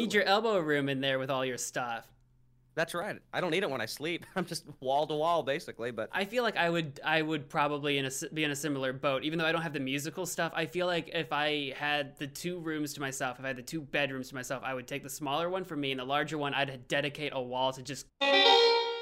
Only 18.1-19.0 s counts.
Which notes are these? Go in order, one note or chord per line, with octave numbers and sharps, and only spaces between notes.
C#4
G4
A#4